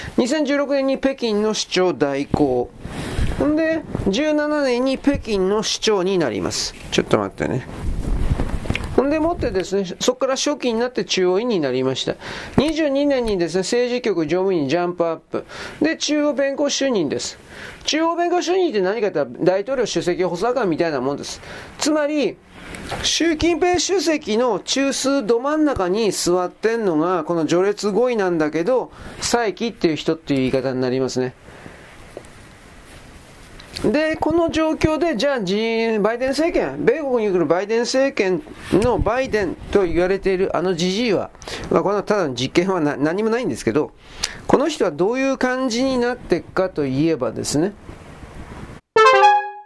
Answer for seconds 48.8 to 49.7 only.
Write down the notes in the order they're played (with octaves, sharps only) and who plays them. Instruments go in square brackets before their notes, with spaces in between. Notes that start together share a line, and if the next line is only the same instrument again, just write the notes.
[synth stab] A4
C5
G4
G#5